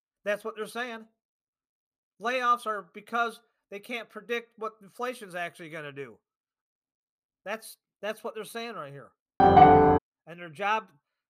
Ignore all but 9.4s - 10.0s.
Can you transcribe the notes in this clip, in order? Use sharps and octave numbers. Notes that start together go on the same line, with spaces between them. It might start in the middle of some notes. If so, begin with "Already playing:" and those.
Already playing: F#1 F2 G3 F#5 G5
D3 F#5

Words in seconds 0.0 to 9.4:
That's what they're saying. Layoffs are because they can't predict what inflation's actually going to do. That's that's what they're saying right here.